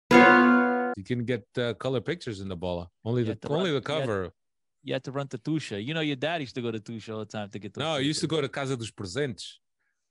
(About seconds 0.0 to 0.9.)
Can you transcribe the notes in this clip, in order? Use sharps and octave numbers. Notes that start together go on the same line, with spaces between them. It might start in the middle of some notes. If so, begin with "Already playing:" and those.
B3 F4 C#5